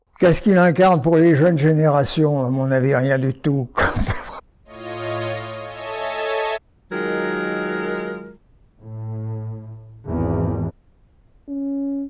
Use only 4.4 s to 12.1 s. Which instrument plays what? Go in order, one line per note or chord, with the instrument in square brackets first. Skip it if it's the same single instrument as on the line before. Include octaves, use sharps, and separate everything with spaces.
[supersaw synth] A2 F4 C#5 D#5
A4 C#5 D#5 E5 G#5 A5
[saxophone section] D#3 F#3 G#3 F4 A#4
[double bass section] A2
G#1 E2
[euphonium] C#4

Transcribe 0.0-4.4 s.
Qu'est-ce qu'il incarne pour les jeunes générations? À mon avis, rien du tout, comme